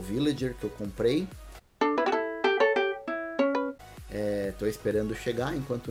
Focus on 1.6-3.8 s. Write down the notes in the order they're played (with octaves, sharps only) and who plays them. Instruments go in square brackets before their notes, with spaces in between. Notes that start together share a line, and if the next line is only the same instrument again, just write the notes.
[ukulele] D4 [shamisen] A4
[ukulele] E4 [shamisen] B4
[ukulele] F#4 [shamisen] G4
[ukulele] E4 [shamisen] A4
[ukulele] G4 [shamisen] A4
[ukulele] A4 [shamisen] C#5
[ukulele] G4
E4
[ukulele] C#4 [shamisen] C#5
[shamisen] B4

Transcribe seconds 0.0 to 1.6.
Villager que eu comprei.